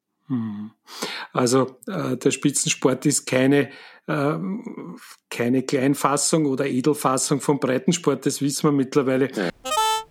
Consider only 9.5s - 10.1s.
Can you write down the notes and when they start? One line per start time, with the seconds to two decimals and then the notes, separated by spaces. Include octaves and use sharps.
9.65 C4
9.71 D#5
9.77 A4